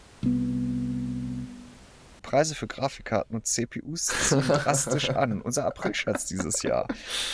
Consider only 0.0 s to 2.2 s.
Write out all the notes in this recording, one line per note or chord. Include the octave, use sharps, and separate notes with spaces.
C2 B3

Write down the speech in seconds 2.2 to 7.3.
Preise für Grafikkarten und CPUs ziehen drastisch an. Unser Aprilschatz dieses Jahr.